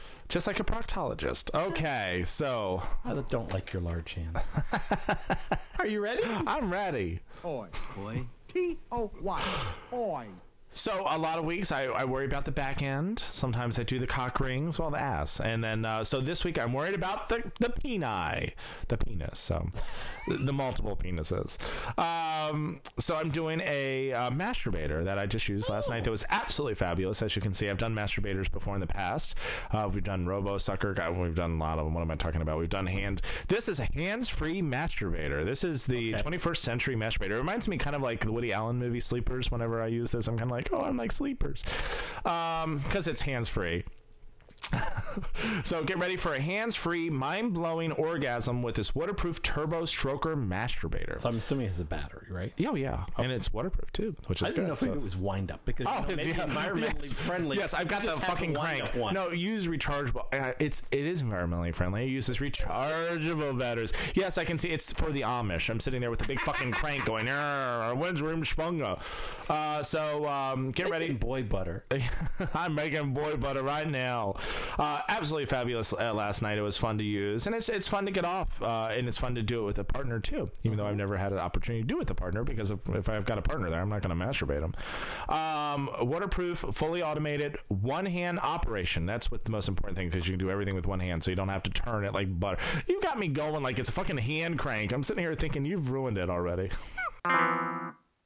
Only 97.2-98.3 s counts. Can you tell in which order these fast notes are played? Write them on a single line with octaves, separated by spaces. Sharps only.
F3 C4 E3 B3